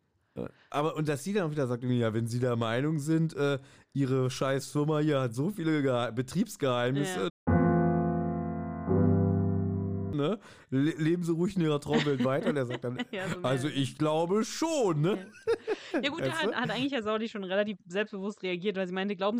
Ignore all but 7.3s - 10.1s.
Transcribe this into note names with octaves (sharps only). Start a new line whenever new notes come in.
F2 E3 A3 C4 F4
G2 E3 G3 B3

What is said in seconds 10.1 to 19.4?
ne? Le leben sie ruhig in ihrer Traumwelt weiter. Und er sagt dann, Ja, so also ich glaube schon, ne? Ja gut, da hat, hat eigentlich Herr Saudi schon relativ selbstbewusst reagiert, weil sie meinte, glauben